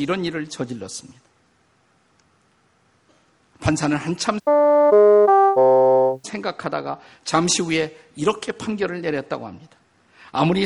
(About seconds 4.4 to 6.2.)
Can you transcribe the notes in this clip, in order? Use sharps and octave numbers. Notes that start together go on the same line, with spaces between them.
D4
G#3
G4
C3